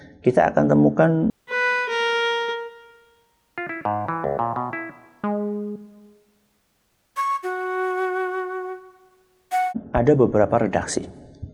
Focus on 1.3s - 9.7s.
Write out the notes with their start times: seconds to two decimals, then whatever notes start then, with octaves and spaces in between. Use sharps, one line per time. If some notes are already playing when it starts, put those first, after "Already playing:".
1.49 B4
1.89 A#4
3.58 F4
3.69 E4
3.85 G#2
4.08 E3
4.24 C#2
4.39 A#2
4.56 B2
4.73 E4
5.24 G#3
7.17 C#6
7.43 F#4
9.52 F#5